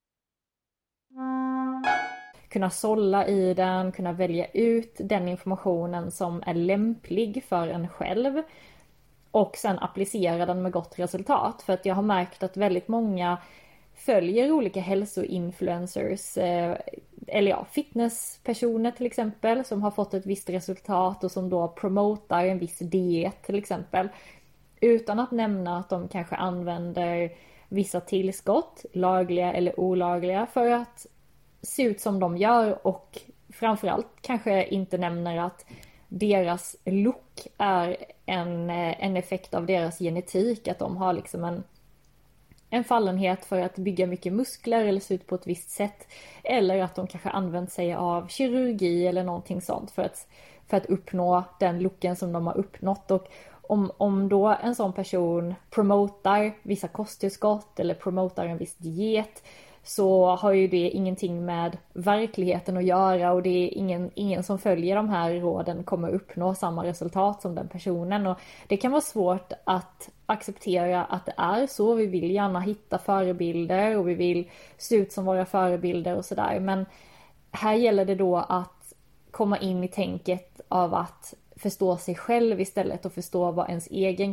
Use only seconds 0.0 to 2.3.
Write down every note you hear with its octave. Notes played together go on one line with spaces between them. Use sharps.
C4
F#5 G#5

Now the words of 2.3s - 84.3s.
kunna sålla i den, kunna välja ut den informationen som är lämplig för en själv och sen applicera den med gott resultat. För att jag har märkt att väldigt många följer olika hälsoinfluencers. Eh, eller ja, fitnesspersoner till exempel som har fått ett visst resultat och som då promotar en viss diet till exempel. Utan att nämna att de kanske använder vissa tillskott, lagliga eller olagliga, för att se ut som de gör och framförallt kanske inte nämner att deras look är en, eh, en effekt av deras genetik, att de har liksom en en fallenhet för att bygga mycket muskler eller se ut på ett visst sätt. Eller att de kanske använt sig av kirurgi eller någonting sånt för att, för att uppnå den looken som de har uppnått. Och om, om då en sån person promotar vissa kosttillskott eller promotar en viss diet så har ju det ingenting med verkligheten att göra och det är ingen, ingen som följer de här råden kommer uppnå samma resultat som den personen. Och det kan vara svårt att acceptera att det är så. Vi vill gärna hitta förebilder och vi vill se ut som våra förebilder och sådär. Men här gäller det då att komma in i tänket av att förstå sig själv istället och förstå vad ens egen